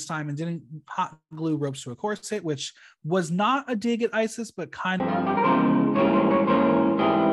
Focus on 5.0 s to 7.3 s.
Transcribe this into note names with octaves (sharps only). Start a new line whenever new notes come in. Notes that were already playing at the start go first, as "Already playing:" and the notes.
Already playing: G2 F3 C4
F4
G4
A#4
E2 C#3 F3 G#3 C5
G#2 E3 G3 A#3 C#4 C#5
C5
C#5
G#2 E3 A#3 C#4 C5
G#2 E3 G3 C4 G#4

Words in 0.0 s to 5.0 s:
time and didn't hot glue ropes to a corset, which was not a dig at Icesis, but kind